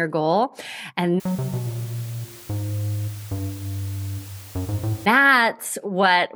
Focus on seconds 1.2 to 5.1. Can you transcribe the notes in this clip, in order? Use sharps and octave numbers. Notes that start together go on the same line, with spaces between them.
F#3
C3
B2
A#2
G#2
G2
F#2
G#2
A2